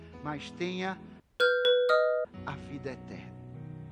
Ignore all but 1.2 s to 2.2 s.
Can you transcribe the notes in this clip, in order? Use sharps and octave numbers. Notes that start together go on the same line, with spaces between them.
B4 F6 G6
B4
D#5 D#6 F6